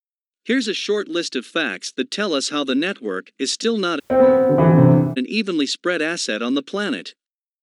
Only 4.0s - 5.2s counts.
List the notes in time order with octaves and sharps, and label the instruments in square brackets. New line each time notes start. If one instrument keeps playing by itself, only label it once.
[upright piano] C4
B3
D3
E3
D3
C3